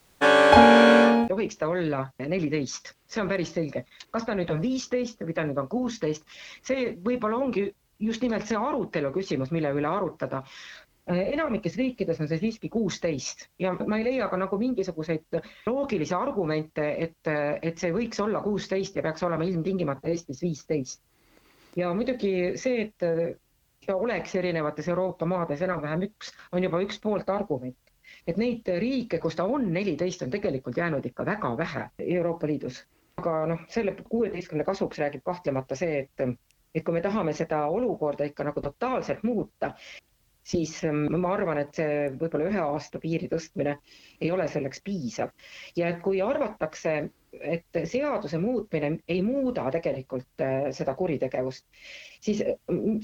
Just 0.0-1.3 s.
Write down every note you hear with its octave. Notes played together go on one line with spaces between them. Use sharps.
D3 G3 C#4
A#3 G#5